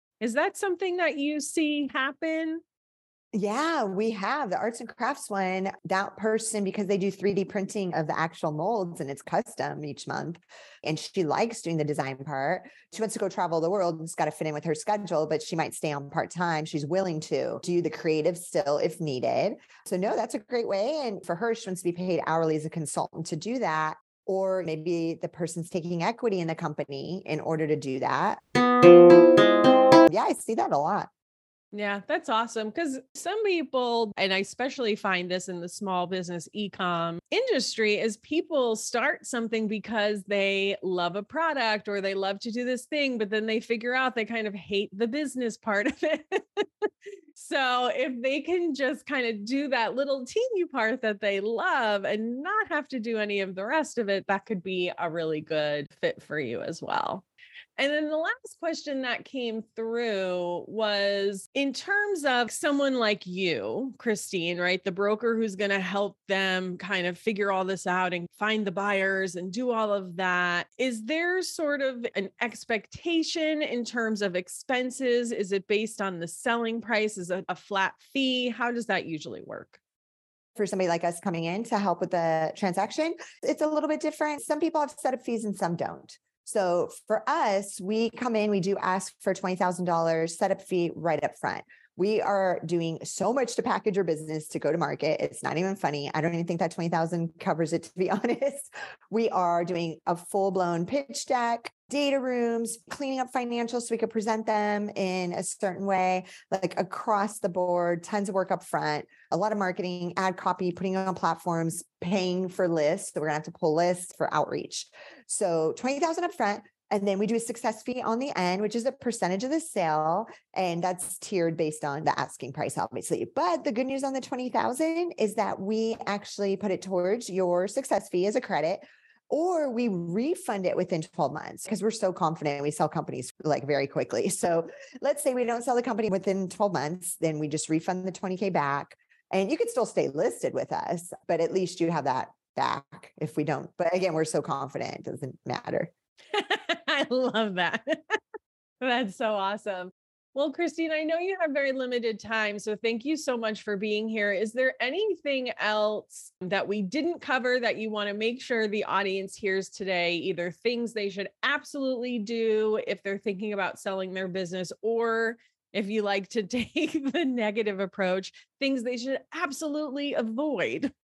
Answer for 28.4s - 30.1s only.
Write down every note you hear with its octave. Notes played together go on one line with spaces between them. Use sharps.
B3
F3
E4
G#3
C4
E4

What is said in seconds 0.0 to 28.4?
Is that something that you see happen? Yeah, we have the arts and crafts one. That person, because they do 3D printing of the actual molds and it's custom each month. And she likes doing the design part. She wants to go travel the world. It's got to fit in with her schedule, but she might stay on part time. She's willing to do the creative still if needed. So, no, that's a great way. And for her, she wants to be paid hourly as a consultant to do that. Or maybe the person's taking equity in the company in order to do that.